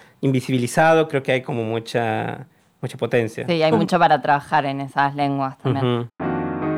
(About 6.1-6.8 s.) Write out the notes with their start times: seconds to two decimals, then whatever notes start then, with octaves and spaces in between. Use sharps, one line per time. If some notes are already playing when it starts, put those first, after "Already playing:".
6.20 F2 D#3 A#3 D4 F#4
6.62 D#3 G#3 D#4 F#4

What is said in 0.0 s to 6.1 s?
invisibilizado, creo que hay como mucha, mucha potencia. Sí, hay mucho para trabajar en esas lenguas también.